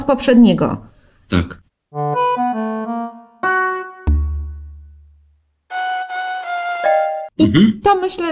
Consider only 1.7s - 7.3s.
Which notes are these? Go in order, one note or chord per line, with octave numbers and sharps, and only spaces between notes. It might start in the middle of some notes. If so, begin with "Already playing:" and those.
D3
B4
B3
A3
A#3
F#4
D2
F#5
F#5
F5
D5 D#5 G5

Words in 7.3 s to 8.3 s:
I mhm. to myślę,